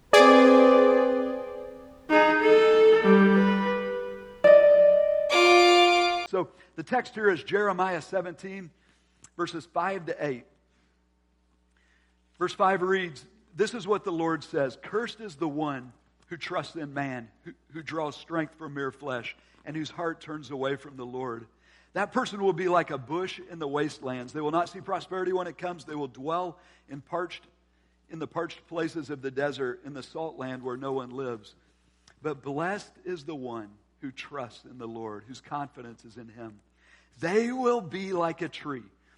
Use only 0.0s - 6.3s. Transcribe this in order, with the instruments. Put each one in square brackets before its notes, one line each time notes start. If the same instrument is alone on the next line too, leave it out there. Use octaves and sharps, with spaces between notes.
[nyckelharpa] C4 B4 [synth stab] G#4 D5
[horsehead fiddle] D#4 G#4
A4
G3
B4
[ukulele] D5 D#5
[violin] F4 D6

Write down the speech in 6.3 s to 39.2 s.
So the text here is Jeremiah 17, verses 5 to 8. Verse 5 reads, This is what the Lord says Cursed is the one who trusts in man, who, who draws strength from mere flesh, and whose heart turns away from the Lord. That person will be like a bush in the wastelands. They will not see prosperity when it comes. They will dwell in parched in the parched places of the desert, in the salt land where no one lives. But blessed is the one who trusts in the Lord, whose confidence is in him. They will be like a tree